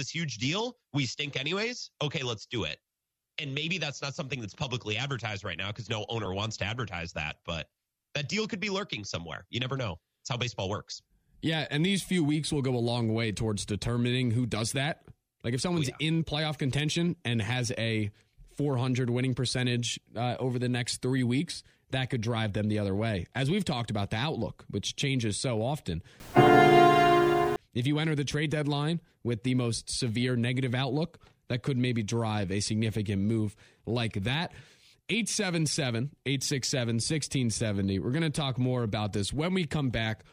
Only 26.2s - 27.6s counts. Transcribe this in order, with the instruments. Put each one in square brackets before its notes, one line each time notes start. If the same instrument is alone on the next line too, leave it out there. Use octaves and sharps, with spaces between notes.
[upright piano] B2 D3 G#3 [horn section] F4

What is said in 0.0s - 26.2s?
this huge deal. We stink anyways. Okay, let's do it. And maybe that's not something that's publicly advertised right now because no owner wants to advertise that, but that deal could be lurking somewhere. You never know. It's how baseball works. Yeah, and these few weeks will go a long way towards determining who does that. Like if someone's oh, yeah. in playoff contention and has a 400 winning percentage uh, over the next three weeks, that could drive them the other way. As we've talked about, the outlook, which changes so often.